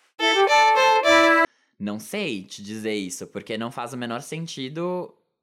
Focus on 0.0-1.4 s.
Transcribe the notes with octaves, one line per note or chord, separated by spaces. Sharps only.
E4 A4
G4
A4 D5
C5
E4 D5